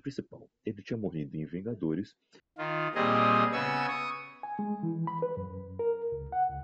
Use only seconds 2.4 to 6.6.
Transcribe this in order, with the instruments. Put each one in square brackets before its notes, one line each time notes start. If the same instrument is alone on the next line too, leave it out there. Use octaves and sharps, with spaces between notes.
[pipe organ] D#3 F4
A#2 G3 C4 G#4 D#5
C#3 B3 G#5 C#6 E6 G#6
C#6 D#6
[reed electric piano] G#5
G#3
E3
B5
B4
F#2
A#4
C#2
F#5
C#2